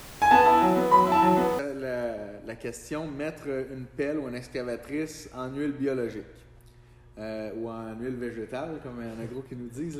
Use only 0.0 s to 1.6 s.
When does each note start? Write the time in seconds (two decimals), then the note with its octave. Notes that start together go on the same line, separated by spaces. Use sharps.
0.22 G#5
0.31 B3 A5
0.46 E4
0.61 F#3
0.76 B3
0.91 F#3 B5
1.07 E4
1.12 A5
1.22 F#3
1.37 B3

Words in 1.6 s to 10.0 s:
la- la question mettre une pelle ou une excavatrice en huile biologique Euh, ou en huile végétale, comme il y en a gros qui nous disent.